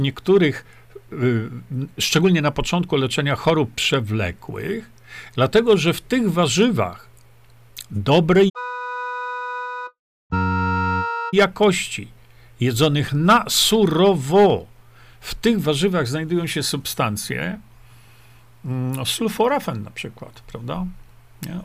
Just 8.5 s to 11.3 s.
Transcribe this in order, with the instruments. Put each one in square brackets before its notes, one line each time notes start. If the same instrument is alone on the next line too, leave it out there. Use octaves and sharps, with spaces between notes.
[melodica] B4 D#6
[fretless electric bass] F#2 [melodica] A#4 E6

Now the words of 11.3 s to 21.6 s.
jakości, jedzonych na surowo, w tych warzywach znajdują się substancje, no, sulforafen na przykład, prawda? Nie?